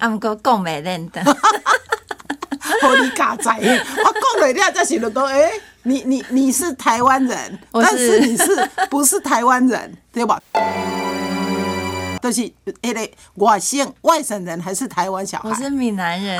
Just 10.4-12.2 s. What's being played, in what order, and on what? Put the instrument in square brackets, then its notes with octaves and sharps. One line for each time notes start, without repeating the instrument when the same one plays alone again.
[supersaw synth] F#2 B5 D7 [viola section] G3 C#4 [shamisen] E5 F5 A5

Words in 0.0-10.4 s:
I'm go 讲美认的，好你嘎仔，我讲美认在形容讲，哎，你你你是台湾人，但是你是不是台湾人， 对吧？